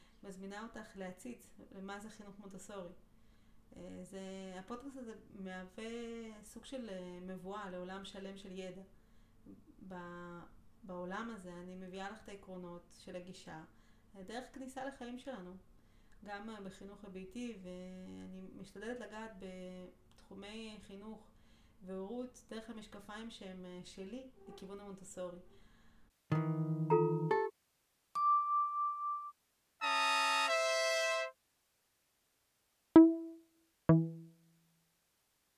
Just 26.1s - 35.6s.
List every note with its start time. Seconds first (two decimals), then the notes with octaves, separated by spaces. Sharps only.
26.32 D#3 E3
26.90 F4 A4 A#5
27.31 G4 A4
28.15 D6
29.82 C#4 E5 A5 A#5 D#6
30.48 C5 E5
32.96 E4
33.89 E3